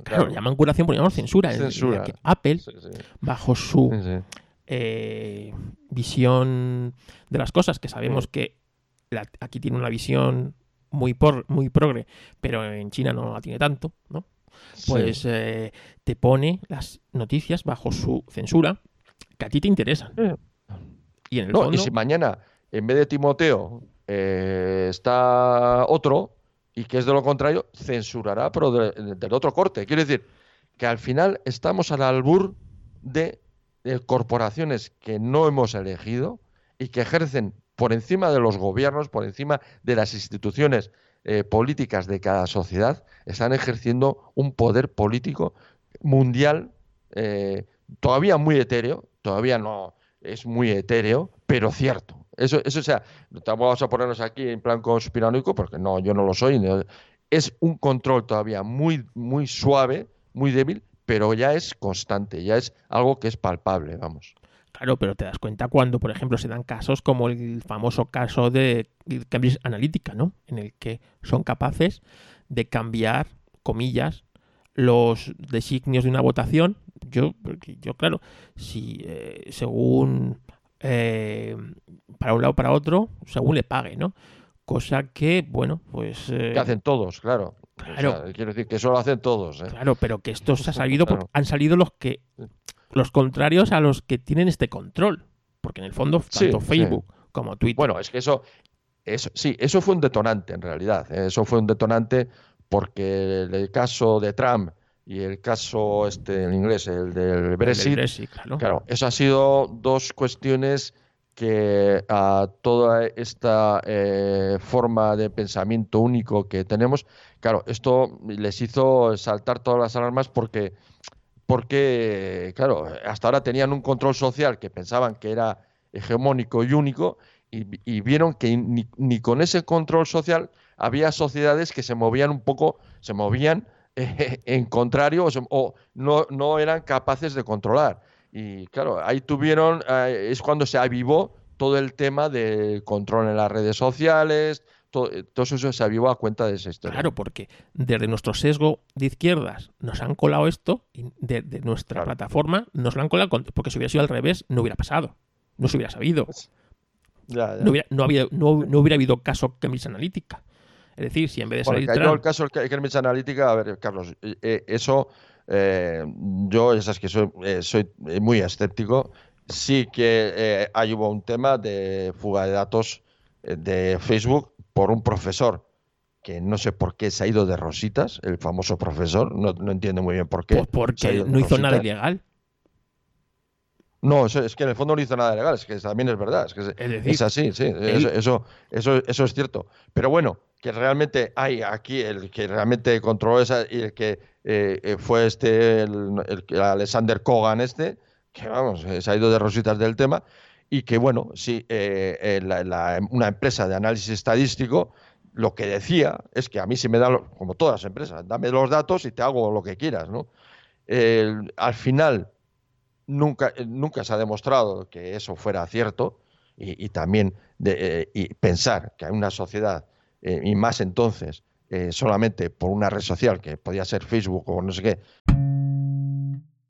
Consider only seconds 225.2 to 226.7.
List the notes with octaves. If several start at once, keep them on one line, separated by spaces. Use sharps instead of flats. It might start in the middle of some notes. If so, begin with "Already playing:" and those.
C#3